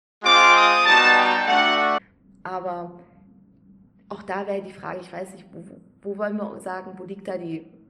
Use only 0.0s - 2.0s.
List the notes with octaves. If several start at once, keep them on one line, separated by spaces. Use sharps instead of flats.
G#3 C4 F4 D6
D#6
G3 B3 D#4 F#4 A5
G5
A3 D4 F#4 F#5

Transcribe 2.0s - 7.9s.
Aber auch da wäre die Frage, ich weiß nicht, wo, wo wollen wir sagen, wo liegt da die